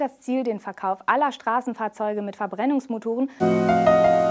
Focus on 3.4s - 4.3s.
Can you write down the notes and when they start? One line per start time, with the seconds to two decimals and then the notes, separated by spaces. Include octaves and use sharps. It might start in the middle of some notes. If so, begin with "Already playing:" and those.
Already playing: A2 F3 A3 C4 F#4 D#5 F#5
3.69 F5
3.86 D#5
4.04 F5